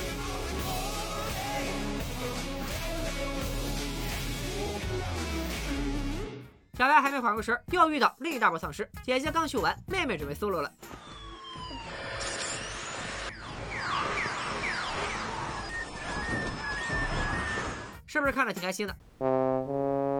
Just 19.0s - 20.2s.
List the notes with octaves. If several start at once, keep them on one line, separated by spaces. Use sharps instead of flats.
C3
C#3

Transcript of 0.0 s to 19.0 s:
小白还没缓过神，又遇到另一大波丧尸。姐姐刚秀完，妹妹准备 solo 了。是不是看着挺开心的？